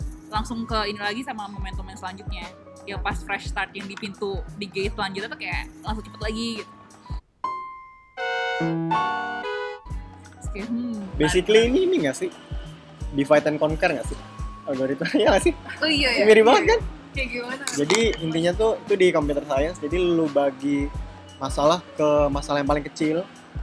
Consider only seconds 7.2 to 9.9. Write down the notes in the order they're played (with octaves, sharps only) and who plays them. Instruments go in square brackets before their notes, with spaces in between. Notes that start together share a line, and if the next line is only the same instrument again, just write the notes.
[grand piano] C6
[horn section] A#4 C5 F#5
[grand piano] E3
[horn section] G2 A#3 F#5 [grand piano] A5 C#6
[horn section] G#4 B4